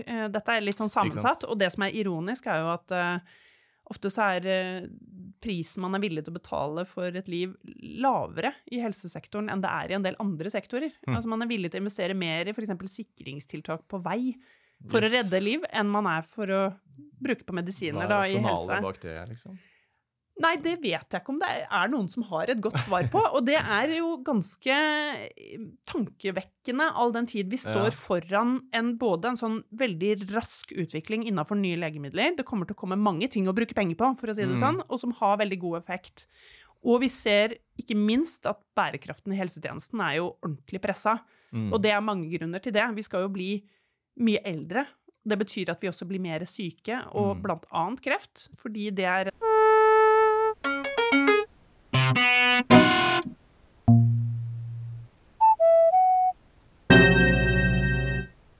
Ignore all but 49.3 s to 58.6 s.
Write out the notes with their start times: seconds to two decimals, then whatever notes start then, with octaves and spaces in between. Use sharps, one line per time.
49.44 A4
50.64 C#4
50.84 C#5
50.98 A#4
51.12 C#4
51.27 G#4
51.94 C3
52.16 B3
52.71 B2 B3 D#4 F4 F#5
53.88 A#2
55.41 A5
55.60 E5
55.92 F#5
56.90 A#1 C3 F#3 G6 A#6 E7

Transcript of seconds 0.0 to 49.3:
Uh, Dette er litt sånn sammensatt, og det som er ironisk, er jo at uh, ofte så er eh, prisen man er villig til å betale for et liv, lavere i helsesektoren enn det er i en del andre sektorer. Mm. Altså man er villig til å investere mer i f.eks. sikringstiltak på vei for å redde liv, enn man er for å bruke på medisiner Hva da, er i helse. rasjonalet bak det, liksom? Nei, det vet jeg ikke om det er noen som har et godt svar på. Og det er jo ganske tankevekkende all den tid vi står Ja. foran en, både en sånn veldig rask utvikling innenfor nye legemidler, det kommer til å komme mange ting å bruke penger på, for å si det sånn, og som har veldig god effekt. Og vi ser ikke minst at bærekraften i helsetjenesten er jo ordentlig pressa. Og det er mange grunner til det. Vi skal jo bli mye eldre. Det betyr at vi også blir mer syke, og blant annet kreft, fordi det er